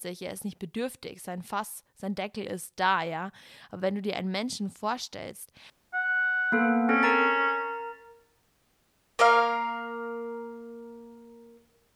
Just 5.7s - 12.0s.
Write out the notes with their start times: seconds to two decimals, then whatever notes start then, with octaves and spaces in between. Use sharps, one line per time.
5.94 F#5
6.52 A#3 B3 A4
6.89 C4 C#4 A4
7.03 A#4 A#5 A6
9.19 A#3 A#4 F5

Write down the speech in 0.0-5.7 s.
sich, er ist nicht bedürftig, sein Fass, sein Deckel ist da, ja. Aber wenn du dir einen Menschen vorstellst,